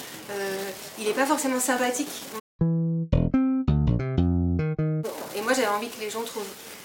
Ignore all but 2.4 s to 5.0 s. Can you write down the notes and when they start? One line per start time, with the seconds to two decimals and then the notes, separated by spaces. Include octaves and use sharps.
2.61 E3
3.12 E1
3.34 C4
3.67 D2
3.87 A#1
3.99 C3
4.17 F2
4.59 D#3
4.79 D#3